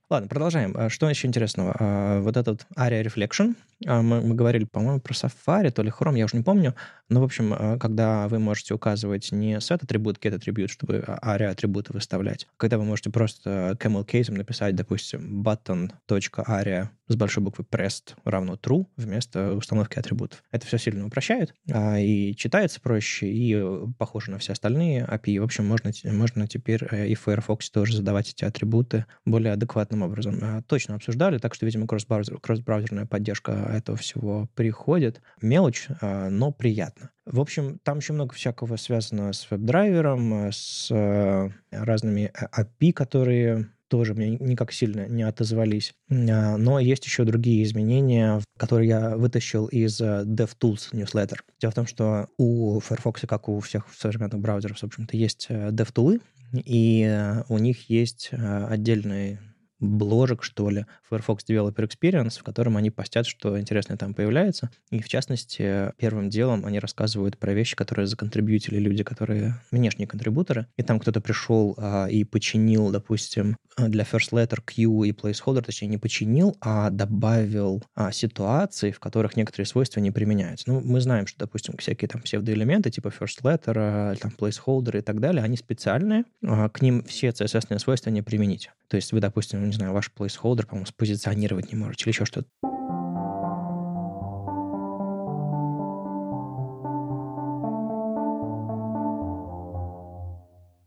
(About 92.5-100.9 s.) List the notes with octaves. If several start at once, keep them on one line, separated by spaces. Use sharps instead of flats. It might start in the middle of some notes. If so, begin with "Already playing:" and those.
C4
F3
G2
F3
F3
G2
G2
D4
G3
G3
D3
D4
G3
D4
C3
C3
D4
C3
D4
A3
A3
D4
A2
A3
D4
F2
F2
F2